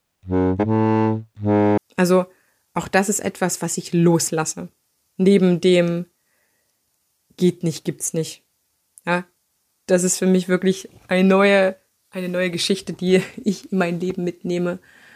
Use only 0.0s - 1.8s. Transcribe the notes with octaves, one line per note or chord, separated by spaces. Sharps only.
F#2
G#2
A2
G#2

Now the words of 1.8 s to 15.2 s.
Also auch das ist etwas, was ich loslasse. Neben dem geht nicht, gibt's nicht. Ja, das ist für mich wirklich eine neue, eine neue Geschichte, die ich in mein Leben mitnehme.